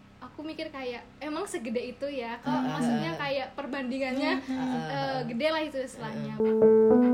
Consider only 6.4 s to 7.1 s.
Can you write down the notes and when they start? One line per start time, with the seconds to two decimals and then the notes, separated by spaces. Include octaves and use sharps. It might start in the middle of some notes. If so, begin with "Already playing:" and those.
Already playing: A3
6.62 A3
6.90 B3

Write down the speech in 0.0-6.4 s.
aku mikir kayak emang segede itu ya? Kalau uh, maksudnya kayak perbandingannya uh, uh, gede lah itu istilahnya.